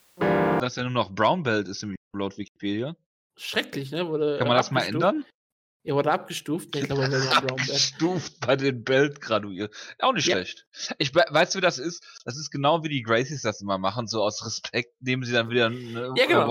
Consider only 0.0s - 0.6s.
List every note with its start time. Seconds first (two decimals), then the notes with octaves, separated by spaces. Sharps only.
0.20 G2 D3 E3 F3 G3 A#3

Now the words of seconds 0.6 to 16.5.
dass er nur noch Brown Belt ist im laut Wikipedia? Schrecklich, ne? Wurde Kann man das mal ändern? Er wurde abgestuft. Ich glaube, er abgestuft bei den Belt graduiert. Auch nicht ja. schlecht. Ich weißt du, wie das ist? Das ist genau wie die Gracies das immer machen, so aus Respekt nehmen sie dann wieder eine ja, genau.